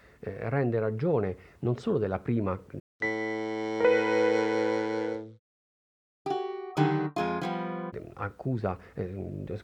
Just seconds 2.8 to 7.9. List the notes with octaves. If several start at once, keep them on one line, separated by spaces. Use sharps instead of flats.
A2 B6
A#4 B4
F#4 G4
D3 D#3 F#3 D#4 F#4 G4
F2 G#3 F4
F3 G3 B3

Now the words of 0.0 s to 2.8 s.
eh, rende ragione non solo della prima